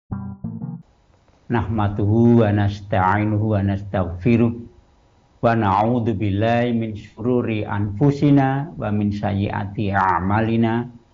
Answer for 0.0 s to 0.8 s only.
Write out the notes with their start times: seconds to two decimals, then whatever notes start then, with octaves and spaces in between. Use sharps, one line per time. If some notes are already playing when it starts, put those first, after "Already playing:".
0.11 F#2 B2 G3
0.44 A2 E3 A3 A#3
0.61 C3 D#3 F3 A#3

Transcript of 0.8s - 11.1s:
nahmaduhu wa nasta'inuhu wa nastaghfiruh wa na'udzu billahi min syururi anfusina wa min sayyiati a'malina